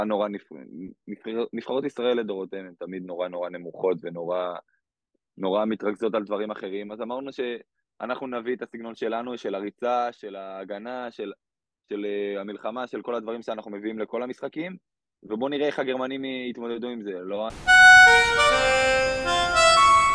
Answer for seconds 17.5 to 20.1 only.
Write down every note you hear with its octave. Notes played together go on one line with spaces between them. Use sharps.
F#5
A#4
D5
C4
F4
E5
C#6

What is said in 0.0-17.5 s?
נורא, נבחר, נבחר, נבחרות ישראל לדורותיהן הן תמיד נורא נורא נמוכות ונורא נורא מתרכזות על דברים אחרים, אז אמרנו שאנחנו נביא את הסגנון שלנו, של הריצה, של ההגנה, של, של uh, המלחמה, של כל הדברים שאנחנו מביאים לכל המשחקים, ובואו נראה איך הגרמנים יתמודדו עם זה, לא